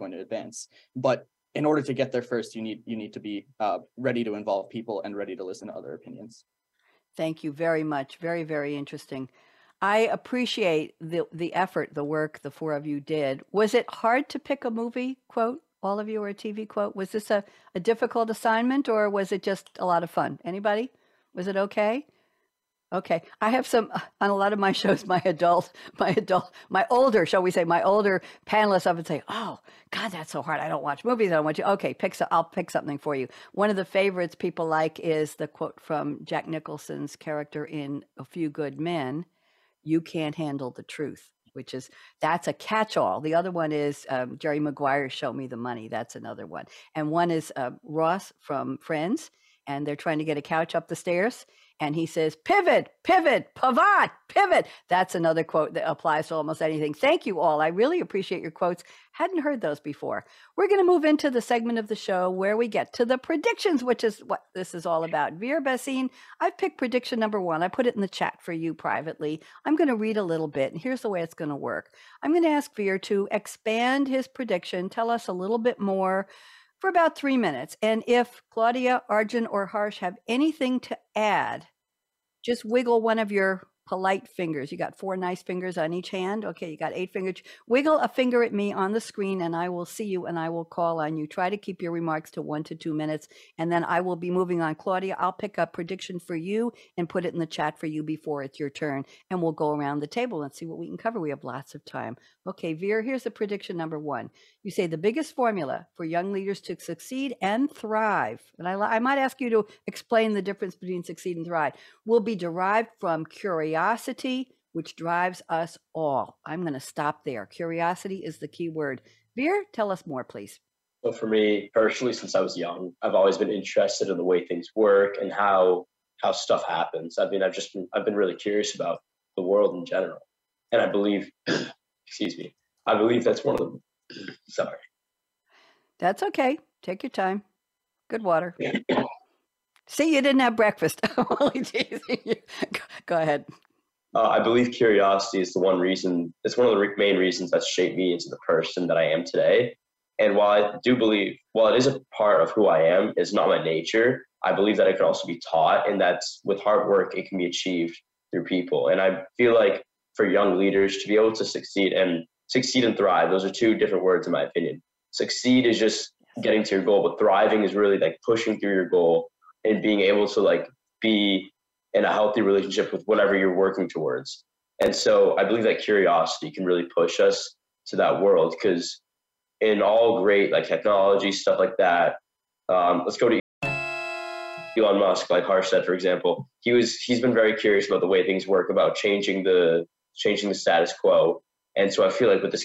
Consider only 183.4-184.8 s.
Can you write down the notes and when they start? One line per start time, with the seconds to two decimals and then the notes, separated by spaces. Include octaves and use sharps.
183.63 C#3 F4 E5 G#5 A5 E7